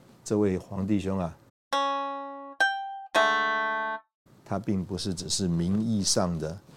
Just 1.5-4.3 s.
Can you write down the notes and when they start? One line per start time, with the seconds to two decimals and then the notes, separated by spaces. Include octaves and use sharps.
1.73 C#4
2.60 G5
3.15 D3 G#3 A3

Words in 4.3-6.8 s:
他并不是只是名义上的。